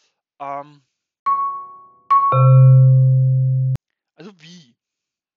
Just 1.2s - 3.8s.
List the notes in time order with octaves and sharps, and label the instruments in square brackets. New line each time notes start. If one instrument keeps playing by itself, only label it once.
[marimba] C#6
C#6
C3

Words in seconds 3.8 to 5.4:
also wie?